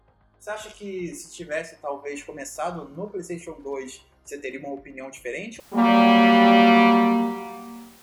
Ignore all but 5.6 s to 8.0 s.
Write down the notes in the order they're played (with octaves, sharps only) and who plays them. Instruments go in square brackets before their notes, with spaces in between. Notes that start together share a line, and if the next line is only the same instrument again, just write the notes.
[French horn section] F#3 G3 [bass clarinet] A#3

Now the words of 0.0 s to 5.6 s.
Você acha que se tivesse talvez começado no PlayStation 2, você teria uma opinião diferente